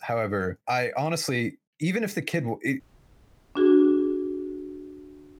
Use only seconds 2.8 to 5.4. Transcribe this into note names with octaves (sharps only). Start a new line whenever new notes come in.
D4 F#4 G#4